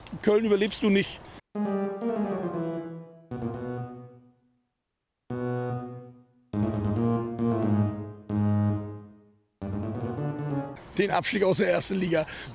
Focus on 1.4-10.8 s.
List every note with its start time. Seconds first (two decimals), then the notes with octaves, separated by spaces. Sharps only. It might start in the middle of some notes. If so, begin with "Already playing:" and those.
1.55 G#3
1.65 G3
2.01 A#3
2.09 A3
2.16 G#3
2.24 G3
2.32 F#3
2.43 F3
2.54 E3
3.31 B2
3.42 A#2
3.54 B2
5.30 B2
6.53 G#2
6.63 A2
6.74 G#2
6.85 G#2
6.96 A#2
7.39 A#2
7.51 A2
7.63 G#2
8.29 G#2
9.62 G2
9.73 G#2
9.83 A2
9.95 B2
10.01 A#2
10.05 B2
10.17 D3
10.39 D3
10.50 C#3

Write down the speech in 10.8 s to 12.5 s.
den Abstieg aus der ersten Liga